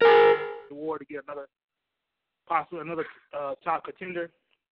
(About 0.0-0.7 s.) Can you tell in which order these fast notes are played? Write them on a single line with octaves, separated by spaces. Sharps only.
A#4 G#5 G#4